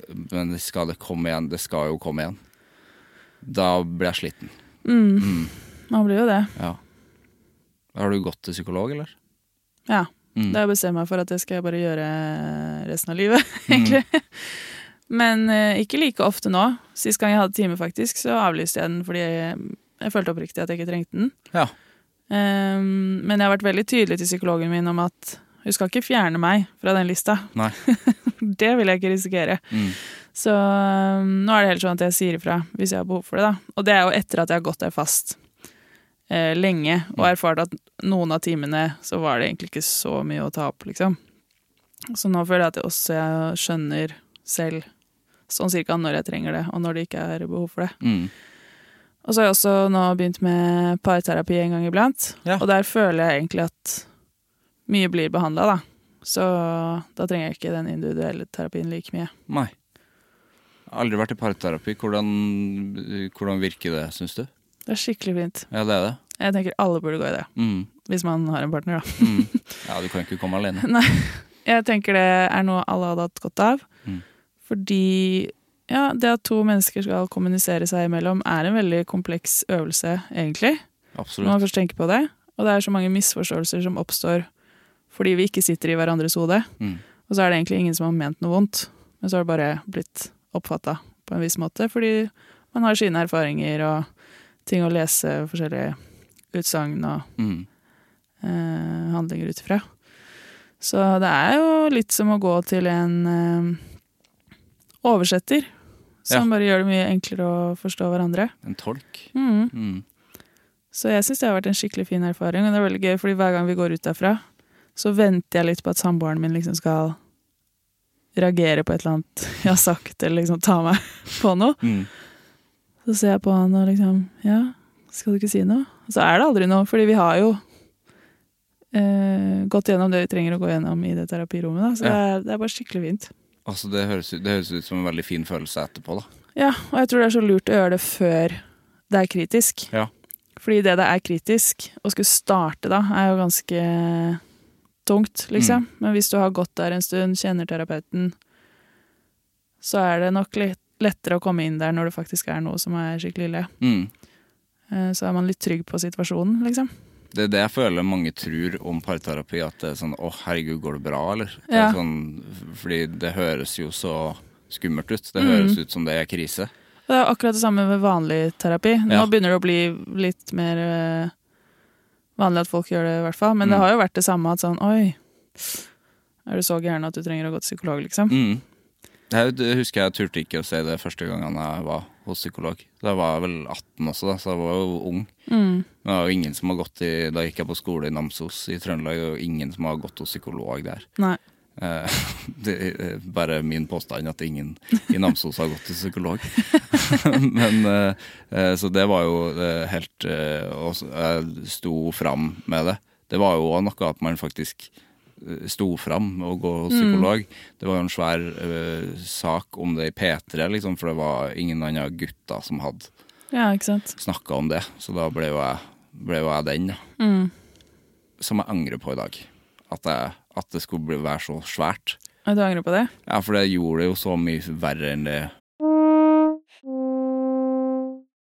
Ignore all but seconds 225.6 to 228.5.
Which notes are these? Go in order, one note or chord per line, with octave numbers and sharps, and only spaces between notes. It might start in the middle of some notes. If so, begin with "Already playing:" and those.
D#4
C4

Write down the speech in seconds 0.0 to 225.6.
men skal det komme igjen? Det skal jo komme igjen. Da blir jeg sliten. Man blir jo det. Ja. Har du gått til psykolog, eller? Ja. Mm. Det har jeg bestemt meg for at det skal jeg bare gjøre resten av livet, egentlig. Men eh, ikke like ofte nå. Sist gang jeg hadde time, faktisk, så avlyste jeg den fordi jeg, jeg følte oppriktig at jeg ikke trengte den. Ja. Um, men jeg har vært veldig tydelig til psykologen min om at hun skal ikke fjerne meg fra den lista. Nei. det vil jeg ikke risikere. Mm. Så um, nå er det helt sånn at jeg sier ifra hvis jeg har behov for det. da. Og det er jo etter at jeg har gått der fast eh, lenge og erfart at noen av timene så var det egentlig ikke så mye å ta opp, liksom. Så nå føler jeg at jeg også jeg skjønner selv sånn cirka når jeg trenger det, og når det ikke er behov for det. Mm. Og så har jeg også nå begynt med parterapi en gang iblant, Ja. og der føler jeg egentlig at mye blir behandla, da. Så da trenger jeg ikke den individuelle terapien like mye. Nei. Aldri vært i parterapi. Hvordan, hvordan virker det, syns du? Det er skikkelig fint. Ja, det er det. Jeg tenker alle burde gå i det, Mm. hvis man har en partner, da. Mm. Ja, du kan ikke komme alene. Nei, jeg tenker det er noe alle hadde hatt godt av. Mm. Fordi ja, det at to mennesker skal kommunisere seg imellom, er en veldig kompleks øvelse, egentlig. Absolutt. Når man først tenker på det. Og det er så mange misforståelser som oppstår fordi vi ikke sitter i hverandres hode. Mm. Og så er det egentlig ingen som har ment noe vondt, men så har det bare blitt oppfatta på en viss måte, fordi man har sine erfaringer og ting å lese forskjellige utsagn og Mm. eh, handlinger ut ifra. Så det er jo litt som å gå til en eh, oversetter, som Ja. bare gjør det mye enklere å forstå hverandre. En tolk. Mm. Mm. Så jeg syns det har vært en skikkelig fin erfaring, og det er veldig gøy, fordi hver gang vi går ut derfra, så venter jeg litt på at samboeren min liksom skal reagere på et eller annet jeg har sagt, eller liksom ta meg på noe. Mm. Så ser jeg på han og liksom Ja, skal du ikke si noe? Og så er det aldri noe, fordi vi har jo eh, gått gjennom det vi trenger å gå gjennom i det terapirommet. Da. Så det, er, det er bare skikkelig fint. Altså, det høres, ut, det høres ut som en veldig fin følelse etterpå, da. Ja, og jeg tror det er så lurt å gjøre det før det er kritisk. Ja. Fordi det det er kritisk, å skulle starte da, er jo ganske tungt, liksom. Men hvis du har gått der en stund, kjenner terapeuten, så er det nok litt lettere å komme inn der når det faktisk er noe som er skikkelig ille. Mm. Eh, Så er man litt trygg på situasjonen, liksom. Det er det jeg føler mange tror om parterapi, at det er sånn 'Å, herregud, går det bra', eller? Det Ja. er sånn, fordi det høres jo så skummelt ut. Det Mm. høres ut som det er krise. Det er akkurat det samme med vanlig terapi. Nå Ja. begynner det å bli litt mer eh, vanlig at folk gjør det, i hvert fall. Men Mm. det har jo vært det samme at sånn Oi, er du så gæren at du trenger å gå til psykolog, liksom? Mm. Jeg, husker jeg turte ikke å si det første gangen jeg var hos psykolog. Da var jeg vel 18 også, da, så jeg var jo ung. Mm. Men det var jo ingen som har gått i Da gikk jeg på skole i Namsos i Trøndelag, og ingen som har gått hos psykolog der. Nei. Eh, Det er bare min påstand at ingen i Namsos har gått til psykolog. Men eh, eh, Så det var jo helt eh, jeg sto fram med det. Det var jo noe at man faktisk sto fram og gå hos psykolog. Det var jo en svær uh, sak om det i P3, liksom, for det var ingen andre gutter som hadde Ja, snakka om det. Så da ble jo jeg, ble jo jeg den, da. Mm. Som jeg angrer på i dag. At, jeg, at det skulle bli, være så svært. Og du angrer på det? Ja, for det gjorde det jo så mye verre enn det